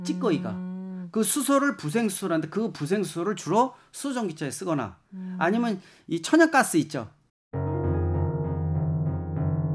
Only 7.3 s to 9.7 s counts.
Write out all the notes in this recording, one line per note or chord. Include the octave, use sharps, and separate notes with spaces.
F#1 A#4
D#4
F4
F2 D#3
G#4
F#1 A#4
F2 D#3
F#1
F2 D#3
F#1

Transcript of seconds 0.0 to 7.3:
찌꺼기가. 음. 그 수소를 부생수소라는데 그 부생수소를 주로 수소 전기차에 쓰거나 음. 아니면 이 천연가스 있죠.